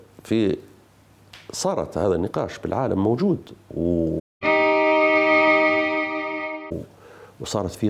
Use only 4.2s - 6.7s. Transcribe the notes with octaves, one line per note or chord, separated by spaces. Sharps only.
D#4 G4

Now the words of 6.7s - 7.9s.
وصارت في